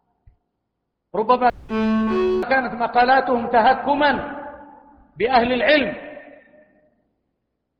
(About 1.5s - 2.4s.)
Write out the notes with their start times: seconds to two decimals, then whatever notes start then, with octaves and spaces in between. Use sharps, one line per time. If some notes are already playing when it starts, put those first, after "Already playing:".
1.70 A3
2.09 F#4